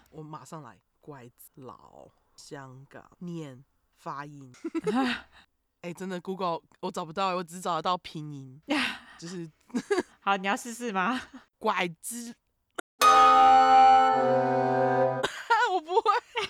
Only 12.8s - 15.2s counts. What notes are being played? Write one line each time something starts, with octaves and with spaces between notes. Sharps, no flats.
C4 A4 G5 D#6 F#6
C3 B3 C5